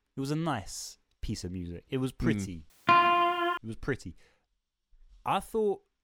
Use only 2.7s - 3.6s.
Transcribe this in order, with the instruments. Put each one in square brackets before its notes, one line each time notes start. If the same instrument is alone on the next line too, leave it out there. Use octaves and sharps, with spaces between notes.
[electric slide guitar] F4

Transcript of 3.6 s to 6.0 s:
It was pretty. I thought